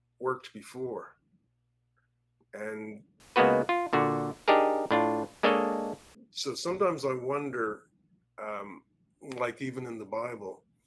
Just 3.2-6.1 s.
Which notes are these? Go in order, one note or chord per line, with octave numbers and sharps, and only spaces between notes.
C#2 G#3 A#3 B3 F#4 B4
F4
A#2 D3 F#4
D4 D#4 G4 G#4 A#4
A2 D4 F4
G#3 A#3 D4 A4 C#5 D#5